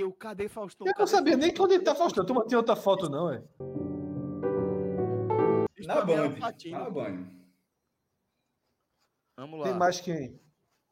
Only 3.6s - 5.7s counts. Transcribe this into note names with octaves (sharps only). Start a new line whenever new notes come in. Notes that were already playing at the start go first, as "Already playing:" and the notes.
Already playing: F#1 G4
F#2 D3
F#1
G4 B4
F#2 D3
A1 F#4
A4
A2 E3 A3 G4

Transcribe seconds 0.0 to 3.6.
Eu, cadê Faustão? Eu não sabia nem onde ele tá Faustão. Tu tinha outra foto, não, é?